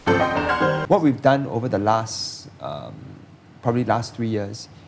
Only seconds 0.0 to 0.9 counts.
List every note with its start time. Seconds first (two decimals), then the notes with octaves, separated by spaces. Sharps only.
0.06 G#1 C#2 F3 A4 C5 G6
0.20 D#5 G5 C6
0.35 E2 D4 A#5 E7
0.49 F#5 C6 F6 G#6
0.60 D#3 G3 C5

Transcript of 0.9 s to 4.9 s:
What we've done over the last, um, probably last three years,